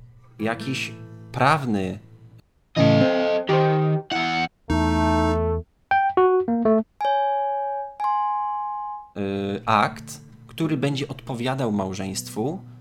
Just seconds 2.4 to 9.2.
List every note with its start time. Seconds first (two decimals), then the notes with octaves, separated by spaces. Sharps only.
2.76 A2 C#3 E3 A4 D#5
3.01 C4
3.49 D#3 G4 C5
4.12 E2 E4 F#5
4.70 E2 A3 D#4
5.91 G5
6.17 F#4
6.48 A#3
6.65 A3
7.01 C#5 G#5
8.00 G#5 C6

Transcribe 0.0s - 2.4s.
jakiś prawny